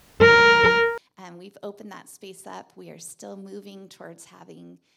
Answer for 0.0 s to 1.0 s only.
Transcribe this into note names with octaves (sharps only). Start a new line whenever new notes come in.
A#4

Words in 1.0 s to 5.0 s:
um, we've opened that space up. We are still moving towards having